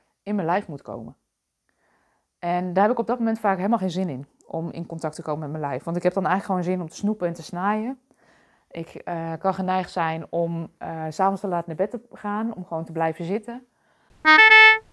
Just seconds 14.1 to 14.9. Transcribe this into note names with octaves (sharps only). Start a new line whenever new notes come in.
D#4
A4
A4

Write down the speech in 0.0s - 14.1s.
in mijn lijf moet komen. En daar heb ik op dat moment vaak helemaal geen zin in om in contact te komen met mijn lijf. Want ik heb dan eigenlijk gewoon zin om te snoepen en te snijden. Ik uh, kan geneigd zijn om uh, s'avonds te laat naar bed te gaan, om gewoon te blijven zitten.